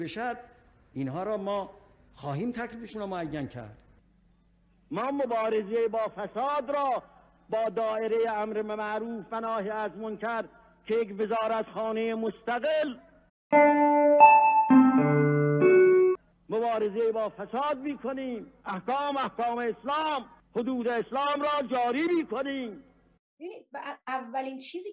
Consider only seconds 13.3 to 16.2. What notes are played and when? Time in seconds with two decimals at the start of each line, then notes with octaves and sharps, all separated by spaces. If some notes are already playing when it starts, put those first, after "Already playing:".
13.53 D4
14.20 A5
14.70 C4
14.98 D3
15.62 F#4